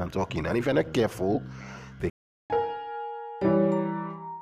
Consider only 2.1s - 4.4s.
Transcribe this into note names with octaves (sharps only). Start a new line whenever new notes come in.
A#4 G#5
E3 G3 C#5
A#5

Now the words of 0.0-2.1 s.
and talking, and if you're not careful, they